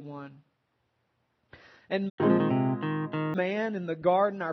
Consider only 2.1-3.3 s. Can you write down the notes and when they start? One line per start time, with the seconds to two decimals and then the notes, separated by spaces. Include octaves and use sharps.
2.20 A#2 D#3 G#3 C4
2.30 F3
2.40 D#3
2.51 C3
2.83 D#3
3.13 D#3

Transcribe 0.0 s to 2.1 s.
one. And